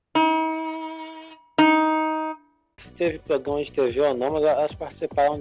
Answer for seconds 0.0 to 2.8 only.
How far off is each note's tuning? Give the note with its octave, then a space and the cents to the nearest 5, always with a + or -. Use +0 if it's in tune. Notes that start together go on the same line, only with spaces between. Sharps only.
D#4 +45
D#4 +15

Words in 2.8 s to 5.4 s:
se teve programa de TV ou não, mas elas participaram